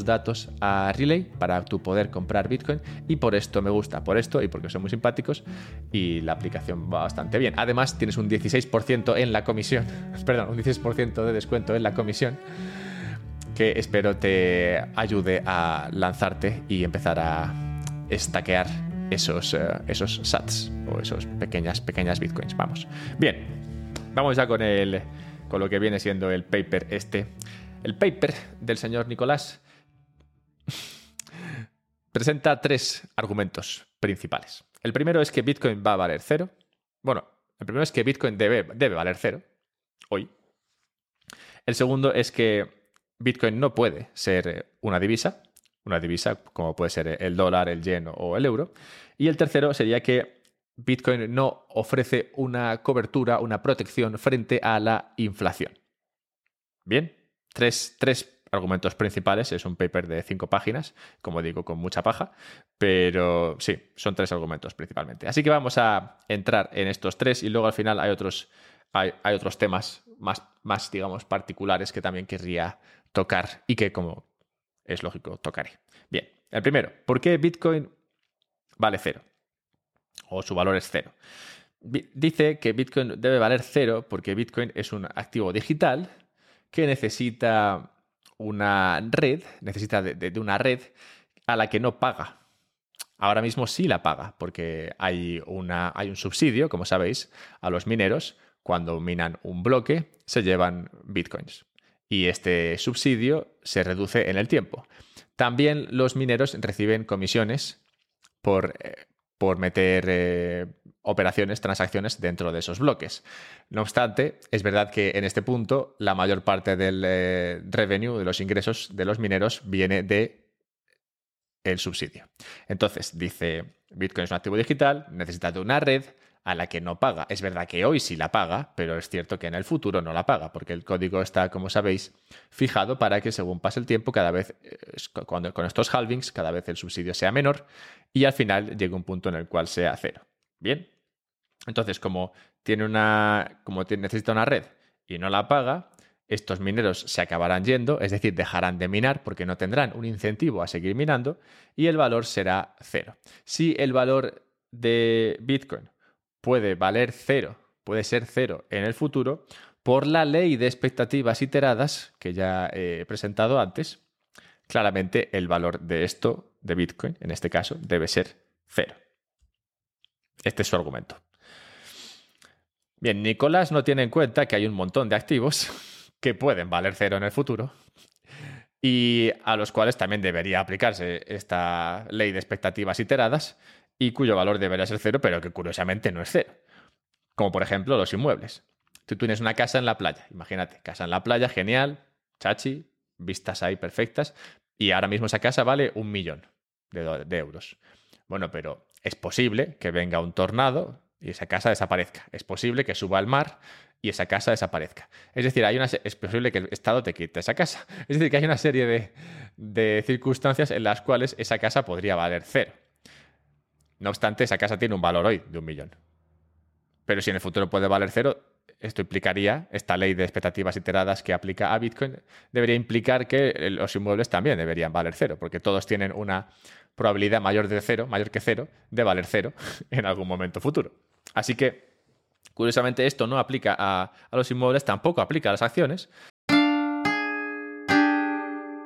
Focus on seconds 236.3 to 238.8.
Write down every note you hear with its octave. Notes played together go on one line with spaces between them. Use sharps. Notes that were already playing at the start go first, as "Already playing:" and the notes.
D4 F5
G#4
D4 G4 G#4